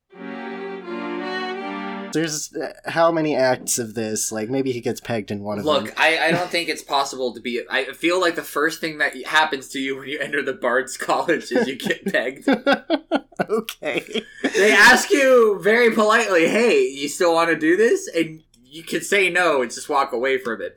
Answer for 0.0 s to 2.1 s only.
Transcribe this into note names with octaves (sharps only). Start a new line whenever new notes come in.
F#3 A#3 C#4 G4
F#3 A#3 D4 F4
F#4
G3 A#3 D4 G4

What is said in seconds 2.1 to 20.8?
There's uh, how many acts of this? Like maybe he gets pegged in one of them. Look, I, I don't think it's possible to be. I feel like the first thing that happens to you when you enter the Bard's College is you get pegged. okay. they ask you very politely, "Hey, you still want to do this?" And you can say no and just walk away from it.